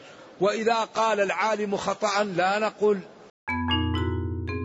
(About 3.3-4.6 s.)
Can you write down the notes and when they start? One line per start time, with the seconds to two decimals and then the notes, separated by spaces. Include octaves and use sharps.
3.48 F2 B3 G#6
3.69 F2 A#2 D#4
3.94 G#2 E4 F#4 A#5
4.48 C4 G#4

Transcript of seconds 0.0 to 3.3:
وإذا قال العالم خطأ لا نقول